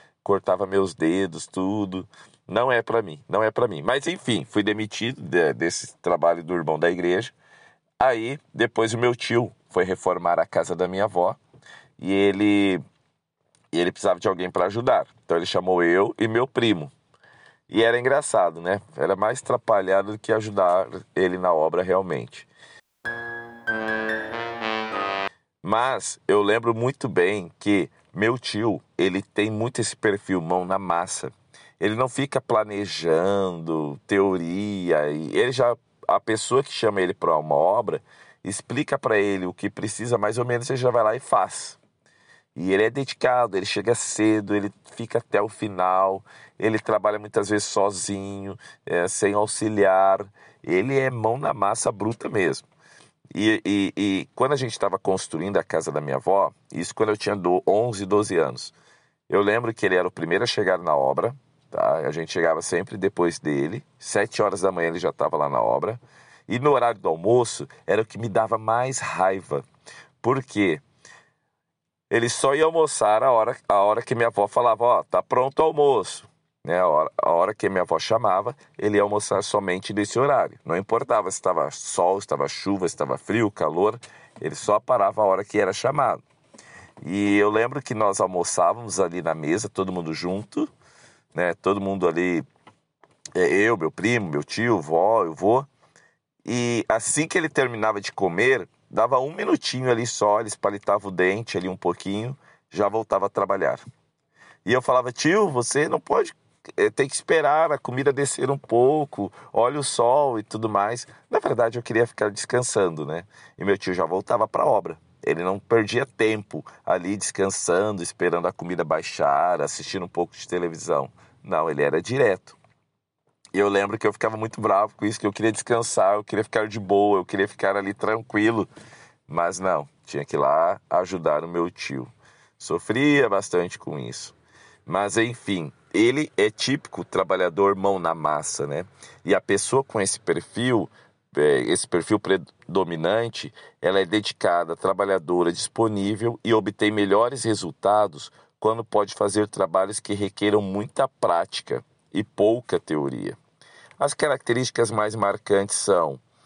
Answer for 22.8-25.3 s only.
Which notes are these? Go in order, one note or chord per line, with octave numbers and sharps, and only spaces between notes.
A#2 G#6
A2 G6
G#6
A6
A#2
A2
G2 D#6